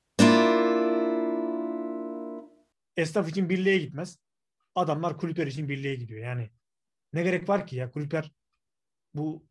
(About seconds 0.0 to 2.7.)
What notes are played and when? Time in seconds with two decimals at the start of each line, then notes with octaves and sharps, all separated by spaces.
0.19 A#3 D4 E4 F4